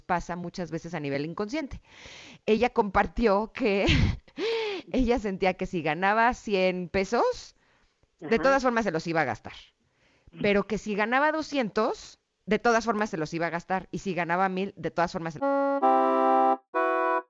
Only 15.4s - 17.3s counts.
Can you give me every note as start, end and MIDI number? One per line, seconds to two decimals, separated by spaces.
15.41 15.78 61
15.82 16.53 60
15.82 16.53 64
15.82 16.53 67
16.74 17.18 64
16.74 17.18 66
16.74 17.18 71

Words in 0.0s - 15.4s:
pasa muchas veces a nivel inconsciente. Ella compartió que ella sentía que si ganaba 100 pesos, de todas formas se los iba a gastar. Pero que si ganaba 200, de todas formas se los iba a gastar. Y si ganaba 1000, de todas formas se